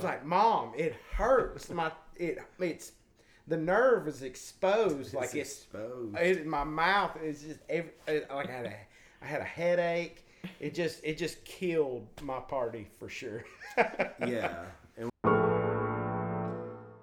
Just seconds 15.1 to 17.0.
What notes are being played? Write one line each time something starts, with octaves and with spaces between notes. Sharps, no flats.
A#1 A2 G#4 B4 C#6 F6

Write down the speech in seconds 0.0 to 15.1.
like, Mom, it hurts. My it it's the nerve is exposed. like it's exposed. It, my mouth is just every, it- like I had a I had a headache. It just it just killed my party for sure. yeah, and